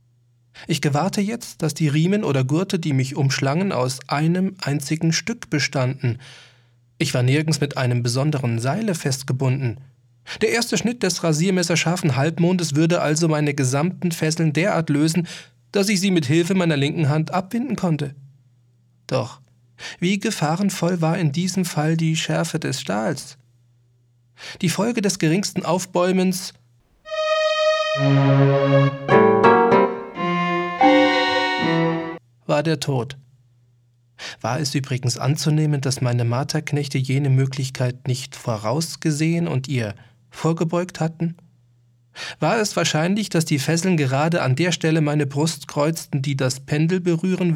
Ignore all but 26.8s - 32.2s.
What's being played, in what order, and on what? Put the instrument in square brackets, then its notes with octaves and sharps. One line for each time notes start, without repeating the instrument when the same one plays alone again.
[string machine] D#5
C#3
C#5
[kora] A2 G3 C#5 G5
F#3 A#3 C#4 E5
G3 C4
[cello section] F3 [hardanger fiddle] F4
[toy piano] D4 E4 G5 [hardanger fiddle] F#4 A#5 [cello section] C5
[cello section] E3